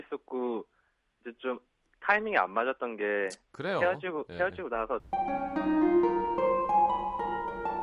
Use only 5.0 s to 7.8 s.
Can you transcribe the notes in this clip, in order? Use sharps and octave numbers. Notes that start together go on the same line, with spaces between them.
G5
C#4
D#4
F4
A#4
C5
G#5
B5
A#4
A#4
A5